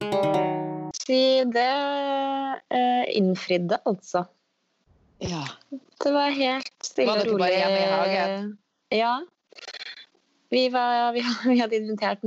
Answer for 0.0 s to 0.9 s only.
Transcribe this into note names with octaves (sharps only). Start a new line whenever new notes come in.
G#3
G3
D#3
F#3